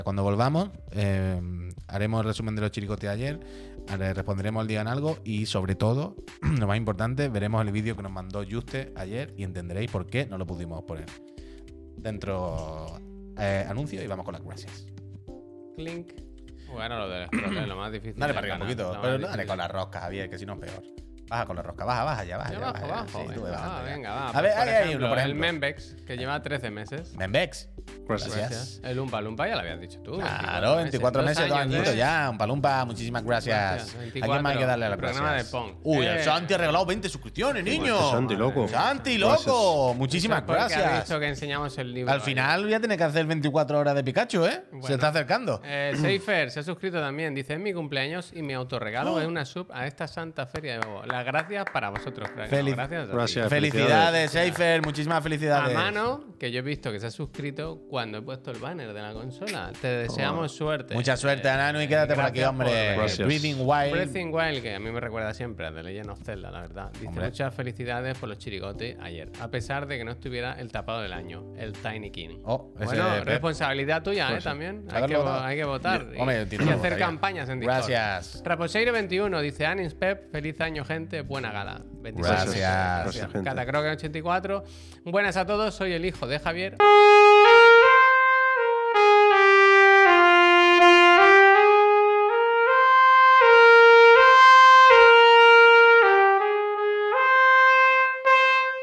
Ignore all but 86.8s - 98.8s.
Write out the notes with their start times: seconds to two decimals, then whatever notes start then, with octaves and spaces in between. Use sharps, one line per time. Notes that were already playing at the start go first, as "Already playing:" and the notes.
Already playing: G#4
87.45 A#4
87.82 C5
88.57 A#4
88.94 G#4
89.31 G4
90.06 F4
90.80 F4
91.18 G4
91.55 G#4
92.29 A#4
92.67 C5
93.42 A#4
94.16 C5
94.91 A#4
96.03 G4
96.40 G#4
96.77 G#4
97.14 C5
98.26 C5